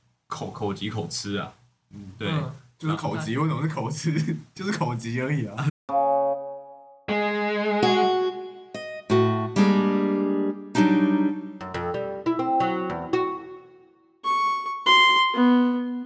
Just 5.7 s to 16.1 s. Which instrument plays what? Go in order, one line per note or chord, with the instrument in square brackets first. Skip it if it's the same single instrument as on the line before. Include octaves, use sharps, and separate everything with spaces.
[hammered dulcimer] C#3
[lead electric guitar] G#3
[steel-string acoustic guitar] F#4
D#5
A2 F#4
G3 G#3 A#3 D4 G#4
F#3 G3 A#3 D4 D#4
[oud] F#2
F2
G3
E4
C4
F#3
E2
F#4
[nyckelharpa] C#6
C6
B3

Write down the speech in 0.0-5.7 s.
口口急口吃啊，对、嗯就是口急，为什么是口吃？就是口急而已啊。